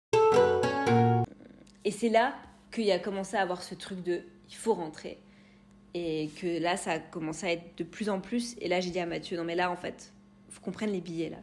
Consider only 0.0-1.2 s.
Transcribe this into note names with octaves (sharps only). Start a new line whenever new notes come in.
A4
F#2 A4 B4
C#4
A#2 F#4 A#4